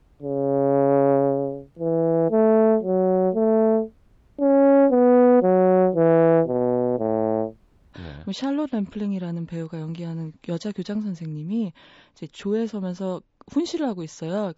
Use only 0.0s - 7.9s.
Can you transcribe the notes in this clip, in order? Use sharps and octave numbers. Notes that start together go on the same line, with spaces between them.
C#3
E3
A3
F#3
A3
C#4
B3
F#3
E3
B2
A2